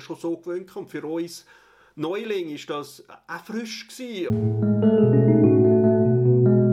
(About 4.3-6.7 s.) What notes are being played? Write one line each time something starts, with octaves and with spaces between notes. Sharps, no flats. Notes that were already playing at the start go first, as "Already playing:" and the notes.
Already playing: A2 A3 G#4
A2
G#3
A3 A4
G#4
B2
C#4
A3 D#4
A2 F#4
A3
A3
B2
B2
G#3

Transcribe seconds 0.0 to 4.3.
schon so gewöhnt und für uns Neuling ist das auch frisch gewesen.